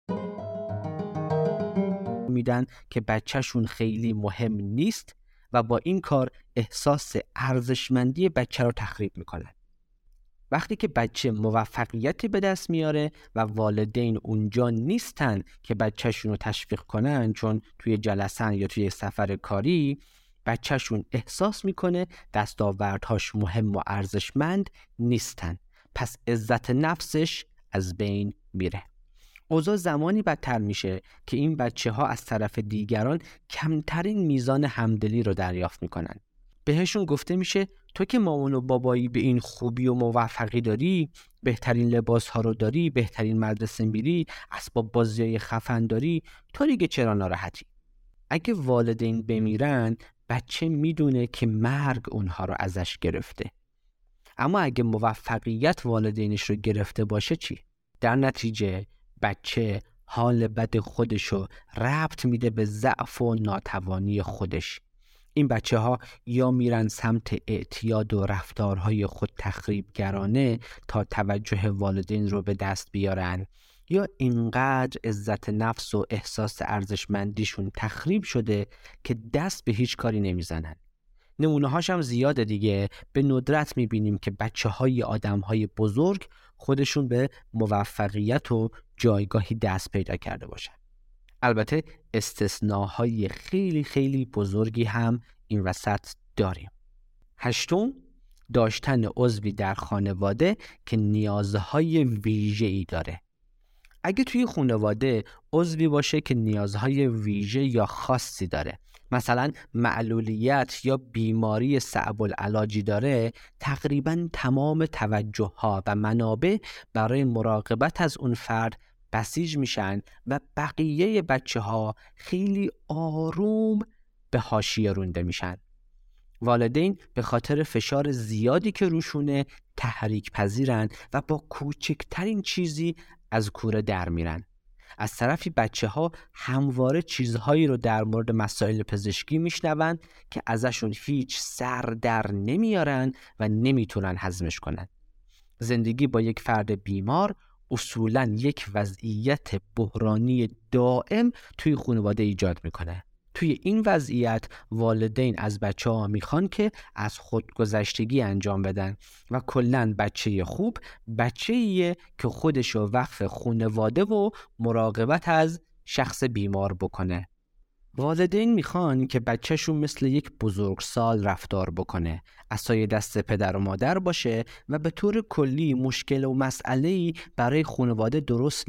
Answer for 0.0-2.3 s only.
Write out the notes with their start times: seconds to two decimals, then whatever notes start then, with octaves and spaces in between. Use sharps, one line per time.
0.09 G#3 B4
0.17 C5
0.23 G#3
0.38 G#2 E5
0.54 G#3
0.69 G#2
0.84 D#3
0.99 G#3
1.15 D#3
1.30 D#3 E5
1.45 G#3
1.60 G#3
1.76 G3
1.91 G3
2.06 A#2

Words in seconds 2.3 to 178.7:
میدن که بچهشون خیلی مهم نیست و با این کار احساس ارزشمندی بچه رو تخریب می‌کنن. وقتی که بچه موفقیتی به دست میاره و والدین اونجا نیستن که بچهشون رو تشویق کنن چون توی جلسن یا توی سفر کاری بچهشون احساس می‌کنه دستاوردهاش مهم و ارزشمند نیستن. پس عزت نفسش از بین میره. اوضاع زمانی بدتر میشه که این بچه ها از طرف دیگران کمترین میزان همدلی رو دریافت می‌کنن. بهشون گفته میشه تو که مامان و بابایی به این خوبی و موفقی داری بهترین لباس ها رو داری بهترین مدرسه میری اسباب بازی خفن داری تو دیگه چرا ناراحتی؟ اگه والدین بمیرن بچه می‌دونه که مرگ اونها رو ازش گرفته. اما اگه موفقیت والدینش رو گرفته باشه چی؟ در نتیجه بچه حال بد خودشو ربط میده به ضعف و ناتوانی خودش. این بچه ها یا میرن سمت اعتیاد و رفتارهای خود تخریبگرانه تا توجه والدین رو به دست بیارن یا اینقدر عزت نفس و احساس ارزشمندیشون تخریب شده که دست به هیچ کاری نمی‌زنن. نمونه هاش هم زیاده دیگه. به ندرت می‌بینیم که بچه های آدم های بزرگ خودشون به موفقیت و جایگاهی دست پیدا کرده باشن. البته استثناهای خیلی خیلی بزرگی هم این وسط داریم. هشتم داشتن عضوی در خانواده که نیازهای ویژه ای داره. اگه توی خانواده عضوی باشه که نیازهای ویژه یا خاصی داره مثلا معلولیت یا بیماری صعب العلاجی داره تقریبا تمام توجه ها و منابع برای مراقبت از اون فرد بسیج میشن و بقیه بچه ها خیلی آروم به حاشیه رونده میشن. والدین به خاطر فشار زیادی که روشونه تحریک پذیرن و با کوچکترین چیزی از کوره در میرن. از طرفی بچه ها همواره چیزهایی رو در مورد مسائل پزشکی میشنوند که ازشون هیچ سر در نمیارن و نمی‌تونن هضمش کنن. زندگی با یک فرد بیمار اصولا یک وضعیت بحرانی دائم توی خانواده ایجاد می‌کنه. توی این وضعیت والدین از بچه ها می‌خوان که از خودگذشتگی انجام بدن و کلا بچه خوب بچه که خودش وقف خانواده و مراقبت از شخص بیمار بکنه. والدین می‌خوان که بچهشون مثل یک بزرگسال رفتار بکنه اسای دست پدر و مادر باشه و به طور کلی مشکل و مسئله برای خانواده درست